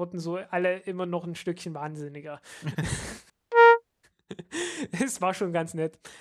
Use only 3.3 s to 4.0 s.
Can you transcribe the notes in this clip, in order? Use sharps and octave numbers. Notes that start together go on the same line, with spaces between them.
A#4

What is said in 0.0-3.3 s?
wurden so alle immer noch ein Stückchen wahnsinniger.